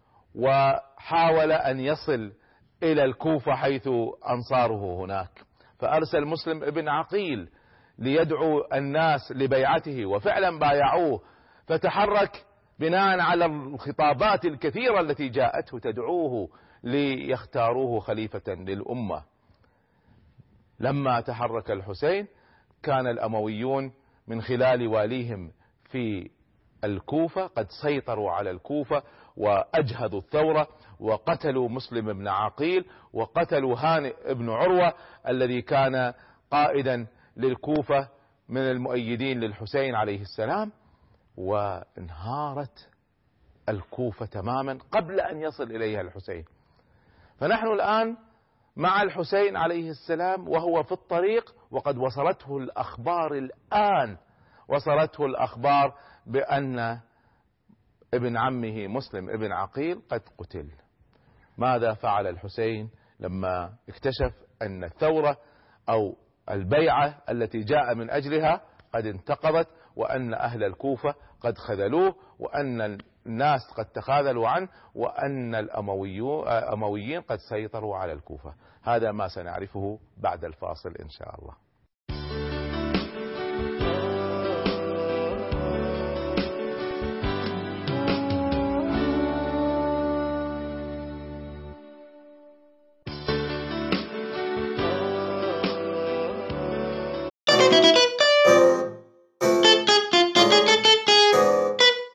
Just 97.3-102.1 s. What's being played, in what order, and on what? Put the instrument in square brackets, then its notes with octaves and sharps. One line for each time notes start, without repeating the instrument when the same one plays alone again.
[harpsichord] E2 B2 A3 [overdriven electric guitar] D5
[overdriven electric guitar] C5
E4
E4
B4
D5
[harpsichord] A1 G#2 F3 G#3 C4
C3 F3 A3 E4 B4
[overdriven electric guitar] A4
G#4
F4
[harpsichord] A2 G#3 D4 [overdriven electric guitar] F4
[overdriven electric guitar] G#4
A4
A4
G#4
[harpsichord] G#2 E3 B3 D4 G#4
[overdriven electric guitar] B4